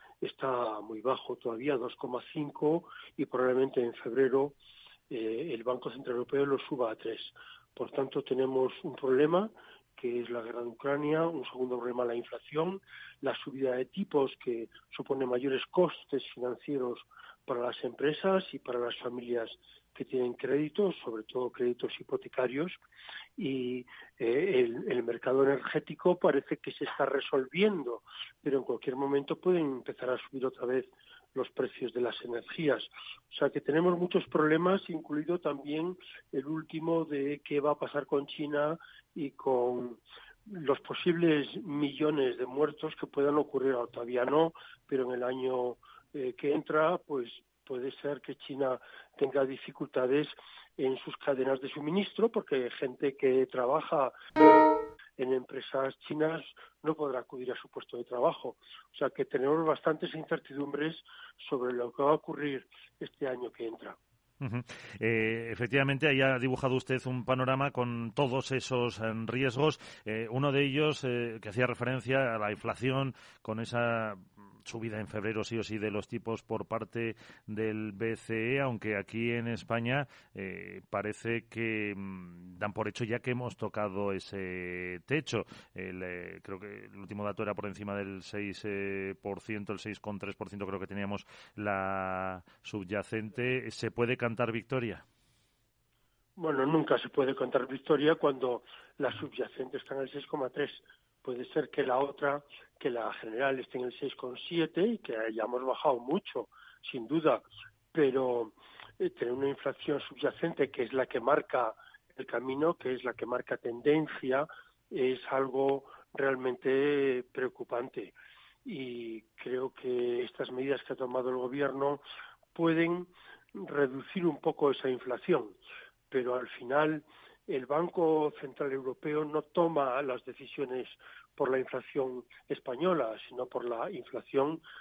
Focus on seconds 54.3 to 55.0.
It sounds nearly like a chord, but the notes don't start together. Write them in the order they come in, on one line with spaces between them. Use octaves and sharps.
D#4 A#4 A4